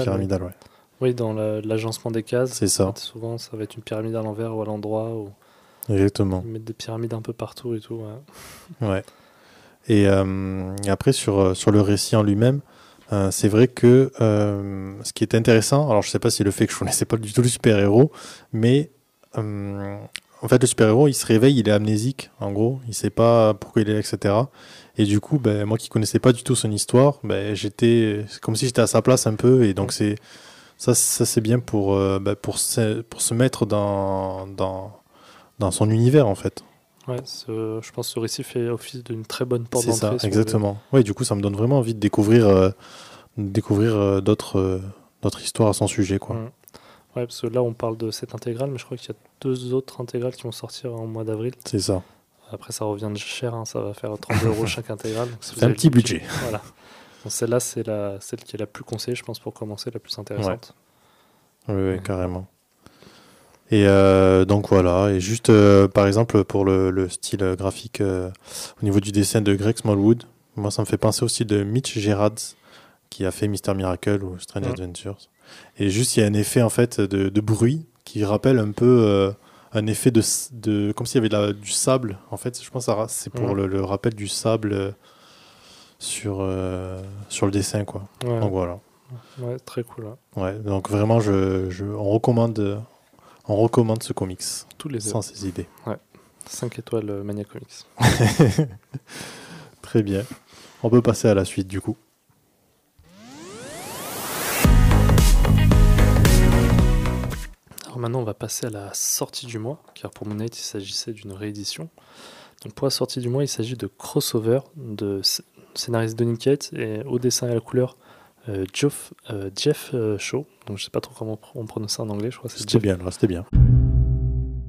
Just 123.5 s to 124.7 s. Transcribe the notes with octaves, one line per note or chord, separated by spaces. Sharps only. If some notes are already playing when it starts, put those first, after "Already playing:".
B1 C3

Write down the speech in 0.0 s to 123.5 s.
Ouais, pyramidales ouais. Oui, dans l'agencement des cases. C'est ça. souvent, ça va être une pyramide à l'envers ou à l'endroit. Ou... Exactement. Ils mettent des pyramides un peu partout et tout. Ouais. ouais. Et, et, après, sur, sur le récit en lui-même, euh, c'est vrai que euh, ce qui est intéressant, alors je sais pas si le fait que je connaissais pas du tout le super-héros, mais euh, en fait le super-héros il se réveille, il est amnésique en gros, il sait pas pourquoi il est là, etc. Et du coup, ben, moi qui connaissais pas du tout son histoire, ben, j'étais comme si j'étais à sa place un peu, et donc c'est ça, ça c'est bien pour, ben, pour, se, pour se mettre dans, dans, dans son univers en fait. Ouais, je pense que ce récit fait office d'une très bonne porte d'entrée. C'est ça, exactement. Oui, du coup, ça me donne vraiment envie de découvrir, euh, découvrir euh, d'autres, euh, d'autres histoires à son sujet. Quoi. Ouais. parce que là, on parle de cette intégrale, mais je crois qu'il y a deux autres intégrales qui vont sortir en mois d'avril. C'est ça. Après, ça revient de cher, hein, ça va faire 30 euros chaque intégrale. C'est un petit budget. Voilà. celle-là, c'est la, celle qui est la plus conseillée, je pense, pour commencer, la plus intéressante. Oui, oui, carrément. Et euh, donc voilà, et juste euh, par exemple pour le, le style graphique euh, au niveau du dessin de Greg Smallwood, moi ça me fait penser aussi de Mitch Gerards qui a fait Mister Miracle ou Strange Adventures. Et juste il y a un effet en fait de, de bruit qui rappelle un peu un effet de, de comme s'il y avait du sable. En fait, je pense que c'est pour le, le, rappel du sable sur sur le dessin quoi. Donc voilà. Ouais, très cool. Ouais, donc vraiment je, je on recommande on recommande ce comics. Tous les Sans ces idées. Ouais. 5 étoiles euh, Mania Comics. Très bien. On peut passer à la suite du coup. Alors maintenant, on va passer à la sortie du mois, car pour Moon il s'agissait d'une réédition. Donc pour la sortie du mois, il s'agit de crossover de scénariste Donny Kate et au dessin et à la couleur euh, Jeff, euh, Jeff euh, Shaw, donc je sais pas trop comment on prononce ça en anglais, je crois que c'était bien, c'était bien.